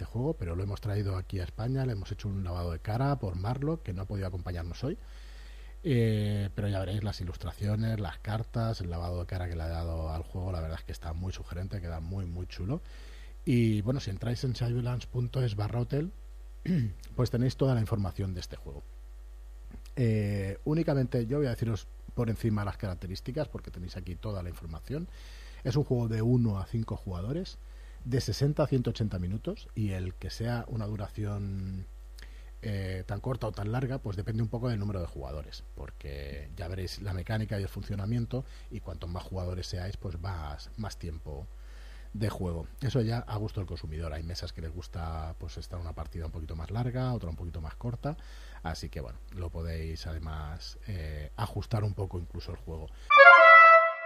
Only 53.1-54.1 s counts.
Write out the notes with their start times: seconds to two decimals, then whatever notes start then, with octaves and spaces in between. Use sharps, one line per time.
53.11 D6
53.18 C#5
53.25 F5
53.32 C6
53.39 E5